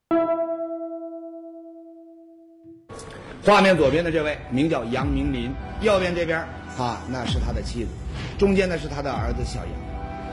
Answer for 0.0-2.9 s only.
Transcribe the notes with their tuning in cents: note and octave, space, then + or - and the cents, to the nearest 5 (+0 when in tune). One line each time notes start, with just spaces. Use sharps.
E4 +0 E5 +25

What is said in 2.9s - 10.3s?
画面左边的这位名叫杨明林，右边这边啊那是他的妻子，中间呢是他的儿子小杨。